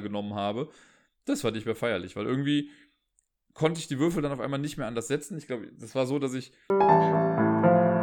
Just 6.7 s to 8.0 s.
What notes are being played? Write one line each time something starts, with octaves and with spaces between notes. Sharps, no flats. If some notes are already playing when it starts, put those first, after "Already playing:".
Already playing: G3
G#5
A1 A5
A1
A2
F3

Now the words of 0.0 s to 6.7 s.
genommen habe. Das fand ich mehr feierlich, weil irgendwie konnte ich die Würfel dann auf einmal nicht mehr anders setzen. Ich glaube, das war so, dass ich,